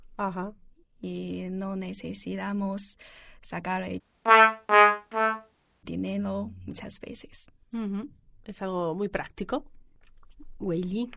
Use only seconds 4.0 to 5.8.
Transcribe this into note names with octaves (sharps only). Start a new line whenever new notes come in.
A3
G#3
A3